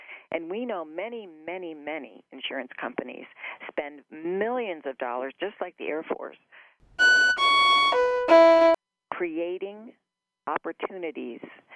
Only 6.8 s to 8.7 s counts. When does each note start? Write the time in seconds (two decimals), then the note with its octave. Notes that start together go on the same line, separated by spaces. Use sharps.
7.00 F#6
7.39 C#6
7.95 B4
8.28 E4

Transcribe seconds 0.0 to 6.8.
And we know many, many, many insurance companies spend millions of dollars, just like the Air Force,